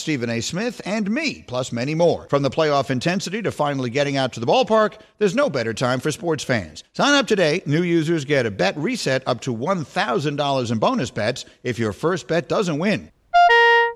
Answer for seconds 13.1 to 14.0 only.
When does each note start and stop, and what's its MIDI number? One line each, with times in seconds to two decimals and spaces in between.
13.35 13.48 77
13.50 13.87 70